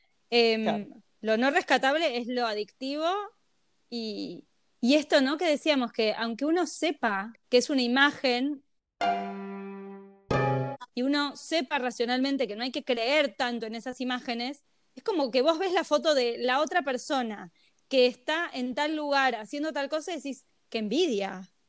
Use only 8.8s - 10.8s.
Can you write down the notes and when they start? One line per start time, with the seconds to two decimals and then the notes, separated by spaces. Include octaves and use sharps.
9.01 G3 F5 G5
10.31 C3 C#4 G#4 D5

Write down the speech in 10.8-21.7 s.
y uno sepa racionalmente que no hay que creer tanto en esas imágenes, es como que vos ves la foto de la otra persona que está en tal lugar haciendo tal cosa y decís, qué envidia,